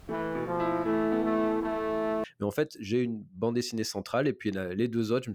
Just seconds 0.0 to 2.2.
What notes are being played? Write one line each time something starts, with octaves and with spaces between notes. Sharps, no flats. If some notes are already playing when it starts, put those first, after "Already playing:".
E3 A3
B2
F3
E4
E3 A3
B3
A3
E3
A3 E4
E3